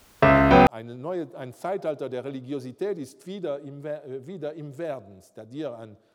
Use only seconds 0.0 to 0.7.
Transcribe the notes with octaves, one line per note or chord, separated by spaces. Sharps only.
C#2 E5
F#3 B3 G5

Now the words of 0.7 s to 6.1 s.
Ein Zeitalter der Religiosität ist wieder im Werden, c'est-à-dire un,